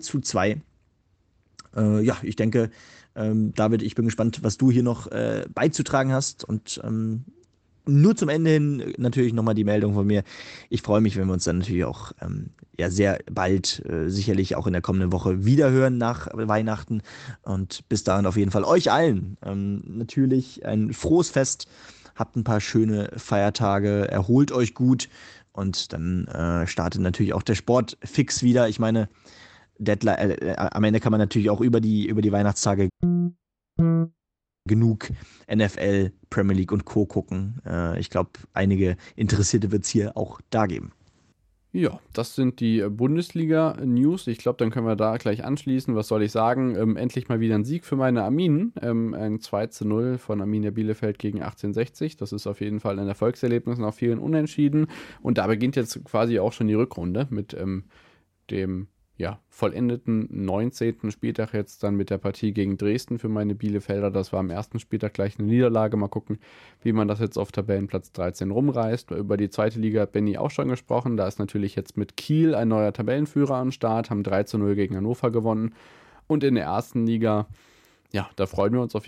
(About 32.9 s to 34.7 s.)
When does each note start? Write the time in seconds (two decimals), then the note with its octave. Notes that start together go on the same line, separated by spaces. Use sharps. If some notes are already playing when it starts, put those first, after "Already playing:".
33.03 F3
33.79 E3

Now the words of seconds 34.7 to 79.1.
genug NFL, Premier League und Co. gucken. Äh, ich glaube, einige Interessierte wird es hier auch da geben. Ja, das sind die Bundesliga-News. Ich glaube, dann können wir da gleich anschließen. Was soll ich sagen? Ähm, endlich mal wieder ein Sieg für meine Arminen. Ähm, ein 2 zu 0 von Arminia Bielefeld gegen 1860. Das ist auf jeden Fall ein Erfolgserlebnis nach vielen Unentschieden. Und da beginnt jetzt quasi auch schon die Rückrunde mit ähm, dem ja, vollendeten 19. Spieltag jetzt dann mit der Partie gegen Dresden für meine Bielefelder. Das war am ersten Spieltag gleich eine Niederlage. Mal gucken, wie man das jetzt auf Tabellenplatz 13 rumreißt. Über die zweite Liga hat Benny auch schon gesprochen. Da ist natürlich jetzt mit Kiel ein neuer Tabellenführer am Start, haben 3 zu 0 gegen Hannover gewonnen. Und in der ersten Liga, ja, da freuen wir uns auf